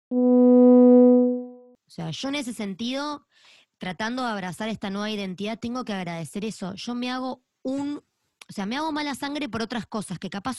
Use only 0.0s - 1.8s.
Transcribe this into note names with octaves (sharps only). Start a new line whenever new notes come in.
B3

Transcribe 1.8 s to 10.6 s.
O sea, yo en ese sentido, tratando de abrazar esta nueva identidad, tengo que agradecer eso. Yo me hago un o sea, me hago mala sangre por otras cosas que capaz